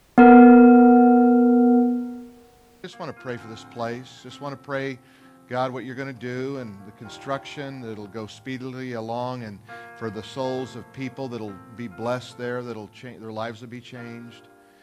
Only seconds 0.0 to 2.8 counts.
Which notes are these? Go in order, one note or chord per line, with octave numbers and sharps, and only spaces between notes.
B3 A#4